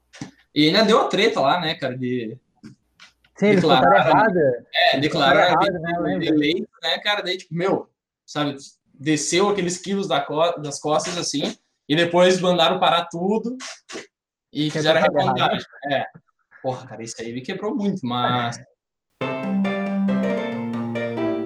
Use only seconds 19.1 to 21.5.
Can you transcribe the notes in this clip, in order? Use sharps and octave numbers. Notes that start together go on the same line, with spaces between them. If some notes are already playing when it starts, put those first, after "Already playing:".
C3 A4 C5
G3
G3 D5 F5
G3
C3 C5 E5
A#4 D5
A#3
A4 C5
A#2
A#2
A#3 A#4 D5
A2 E4 G4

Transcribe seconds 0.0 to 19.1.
E ainda deu a treta lá, né, cara, de. Sim, declarar, errado. É, declarar errado, né, eleito, né, cara, daí, tipo, meu, sabe, desceu aqueles quilos da co das costas assim, e depois mandaram parar tudo e fizeram a recontagem. É. Porra, cara, isso aí me quebrou muito, mas.